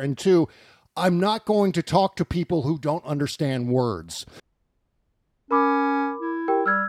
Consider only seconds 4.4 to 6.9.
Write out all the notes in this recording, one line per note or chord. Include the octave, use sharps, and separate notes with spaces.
C#4 A#4 B5 D6
E4
G4 A#4 G5
G3 E6 F6 G#6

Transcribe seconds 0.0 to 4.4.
And two, I'm not going to talk to people who don't understand words.